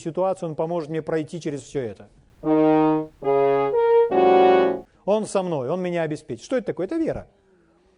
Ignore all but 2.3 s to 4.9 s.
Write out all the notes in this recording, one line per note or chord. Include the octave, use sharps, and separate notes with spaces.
D#3 D#4
C#3 G#4
A#4
A2 F3 G3 C#4 F#4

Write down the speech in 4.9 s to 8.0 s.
Он со мной, Он меня обеспечит. Что это такое? Это вера.